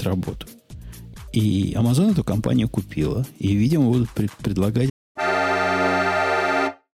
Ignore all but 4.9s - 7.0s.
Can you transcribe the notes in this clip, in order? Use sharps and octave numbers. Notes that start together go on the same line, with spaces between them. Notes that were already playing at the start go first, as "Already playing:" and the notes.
F#2 G4 D#5 F5 G5 A5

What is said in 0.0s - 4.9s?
работу. И Amazon эту компанию купила, и, видимо, будут пред, предлагать